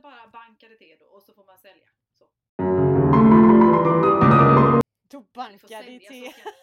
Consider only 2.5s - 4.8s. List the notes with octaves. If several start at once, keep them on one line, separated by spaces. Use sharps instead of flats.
F#2
C#3
D#2
A3 C6
F3 B5
C6
G3 B5
B5
E3
C6
E3 D6
G3 D#6
C#2 D6
D#6
A#3 D6
A#3 C6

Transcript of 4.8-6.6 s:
Då bankar det till.